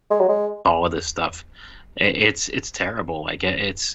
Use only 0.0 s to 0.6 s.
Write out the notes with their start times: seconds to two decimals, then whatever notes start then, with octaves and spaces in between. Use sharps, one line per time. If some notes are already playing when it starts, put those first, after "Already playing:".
0.11 G#3
0.20 F#3
0.29 G#3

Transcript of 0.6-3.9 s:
all of this stuff. It's it's terrible. Like it's